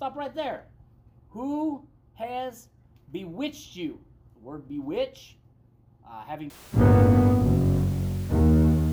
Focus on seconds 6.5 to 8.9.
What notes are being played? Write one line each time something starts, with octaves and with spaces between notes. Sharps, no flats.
G1 E2 A2 C#3 A#3 B3
F#1
D#2